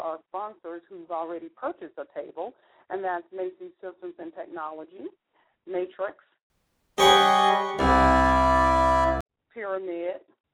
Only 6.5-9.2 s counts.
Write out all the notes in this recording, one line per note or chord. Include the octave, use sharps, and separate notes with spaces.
G3 G4 G#4 C#5 D#5 F#5
C2 E4 D5